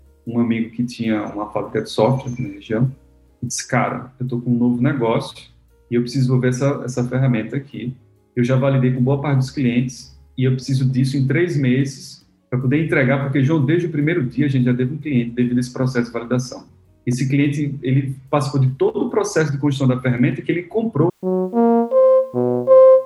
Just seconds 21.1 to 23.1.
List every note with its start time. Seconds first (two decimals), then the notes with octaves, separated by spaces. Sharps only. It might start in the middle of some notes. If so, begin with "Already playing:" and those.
21.23 F#3
21.53 A#3
21.92 C5
22.34 B2
22.67 C5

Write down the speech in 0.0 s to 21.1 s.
um amigo que tinha uma fábrica de software na região e disse, cara, eu estou com um novo negócio e eu preciso desenvolver essa, essa ferramenta aqui. Eu já validei com boa parte dos clientes e eu preciso disso em três meses para poder entregar, porque, João, desde o primeiro dia a gente já teve um cliente devido a esse processo de validação. Esse cliente, ele participou de todo o processo de construção da ferramenta que ele comprou